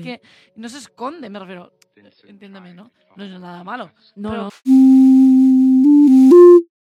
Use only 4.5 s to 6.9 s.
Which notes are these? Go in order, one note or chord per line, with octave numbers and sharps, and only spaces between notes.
C4
D4
C4
F4